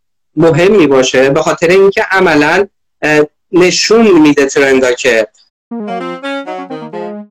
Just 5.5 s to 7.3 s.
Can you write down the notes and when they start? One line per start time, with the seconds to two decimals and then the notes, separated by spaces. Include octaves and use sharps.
5.71 A#3
5.80 G#3
5.88 F#3 A#3
6.00 F3 C4
6.23 C#4
6.46 F#3 D#4
6.58 C#4
6.70 D#3 C4
6.81 A#3
6.93 F3 G#3